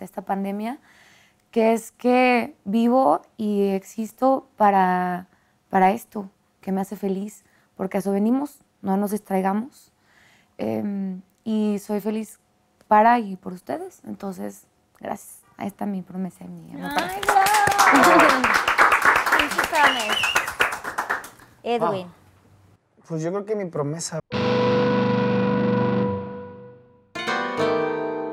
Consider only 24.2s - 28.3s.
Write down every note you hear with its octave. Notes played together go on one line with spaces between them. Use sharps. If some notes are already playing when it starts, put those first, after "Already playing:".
C#2 G2 B2 A3 B4
F4 F#5
G3 B3 F#4 C5
D#3 A3 G4